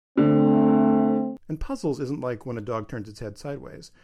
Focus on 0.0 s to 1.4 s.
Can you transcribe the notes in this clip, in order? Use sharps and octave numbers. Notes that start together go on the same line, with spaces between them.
D3 A3 C4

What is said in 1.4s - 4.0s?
And puzzles isn't like when a dog turns its head sideways.